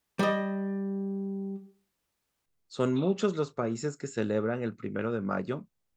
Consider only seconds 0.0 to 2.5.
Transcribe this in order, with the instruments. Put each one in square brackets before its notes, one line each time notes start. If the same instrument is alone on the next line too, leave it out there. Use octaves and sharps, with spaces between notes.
[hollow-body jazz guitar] G3 D#5